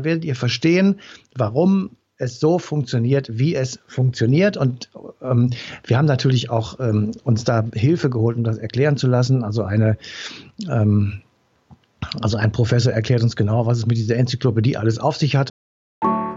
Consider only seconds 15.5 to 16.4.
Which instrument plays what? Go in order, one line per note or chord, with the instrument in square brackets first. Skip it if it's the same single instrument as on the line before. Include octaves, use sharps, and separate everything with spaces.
[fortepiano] D2 A2 F#3 [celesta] A5 C#6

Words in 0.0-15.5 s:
werdet ihr verstehen, warum es so funktioniert, wie es funktioniert. Und ähm, wir haben natürlich auch ähm, uns da Hilfe geholt, um das erklären zu lassen. Also eine ähm, also ein Professor erklärt uns genau, was es mit dieser Enzyklopädie alles auf sich hat